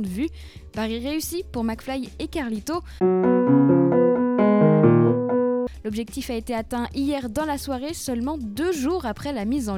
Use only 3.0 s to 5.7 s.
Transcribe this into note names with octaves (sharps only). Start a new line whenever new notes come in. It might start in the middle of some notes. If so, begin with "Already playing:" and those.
F#3
B3
C#3
F3
B3
B3
G#3
D#3
A#2
B3
B3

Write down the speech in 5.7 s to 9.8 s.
L'objectif a été atteint hier dans la soirée, seulement deux jours après la mise en